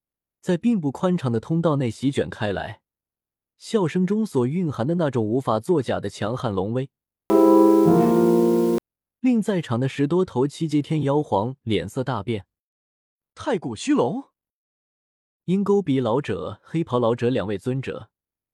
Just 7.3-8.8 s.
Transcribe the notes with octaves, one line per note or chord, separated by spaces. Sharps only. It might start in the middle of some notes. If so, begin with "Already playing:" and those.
Already playing: G#3 E4 G4 C5
F3 A#3 F4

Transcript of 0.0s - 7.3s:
在并不宽敞的通道内席卷开来，笑声中所蕴含的那种无法作假的强悍龙威，